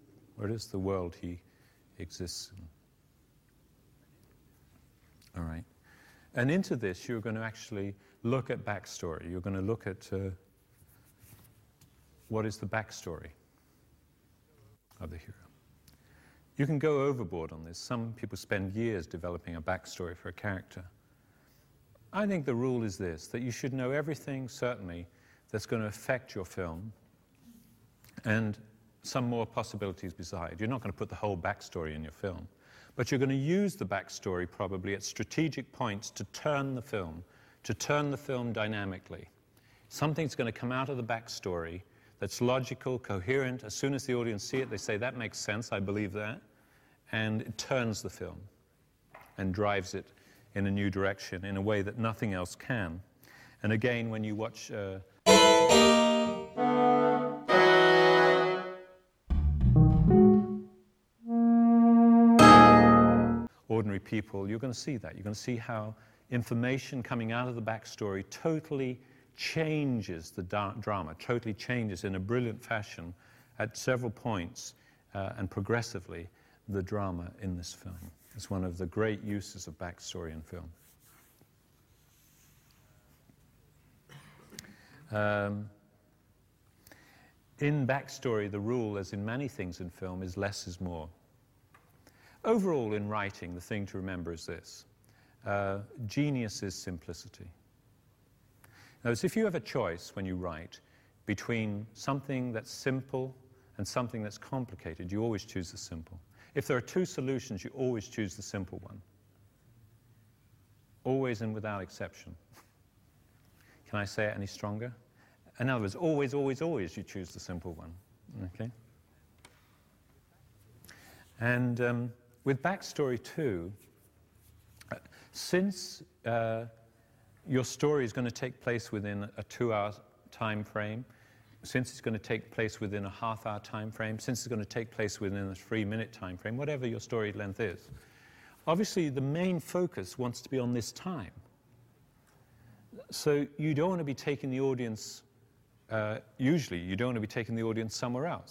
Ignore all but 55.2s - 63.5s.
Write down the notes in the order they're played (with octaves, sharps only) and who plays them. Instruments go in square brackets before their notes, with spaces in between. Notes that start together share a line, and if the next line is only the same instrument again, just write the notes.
[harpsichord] E4 A4 B4 C5
A#3 D#4 G4
[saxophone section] D3 A3 B3
[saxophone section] E3 C#4 B4 [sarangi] F#3 [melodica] D#5
[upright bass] D2
B1
[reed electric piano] D#3
[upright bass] A#1 F3
[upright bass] A2 [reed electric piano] G#3 F#4
[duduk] A#3
[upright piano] D#1 G#2 E6 [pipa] G4 G#4 [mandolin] D#5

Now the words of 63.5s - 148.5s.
ordinary people, you're going to see that. You're going to see how information coming out of the backstory totally changes the da- drama, totally changes in a brilliant fashion at several points uh, and progressively the drama in this film. It's one of the great uses of backstory in film. Um, in backstory, the rule, as in many things in film, is less is more. Overall, in writing, the thing to remember is this uh, genius is simplicity. Now, if you have a choice when you write between something that's simple and something that's complicated, you always choose the simple. If there are two solutions, you always choose the simple one. Always and without exception. Can I say it any stronger? In other words, always, always, always you choose the simple one. Okay? And um, with backstory too, since uh, your story is going to take place within a two hour time frame, since it's going to take place within a half hour time frame, since it's going to take place within a three minute time frame, whatever your story length is. Obviously, the main focus wants to be on this time. So you don't want to be taking the audience, uh, usually, you don't want to be taking the audience somewhere else.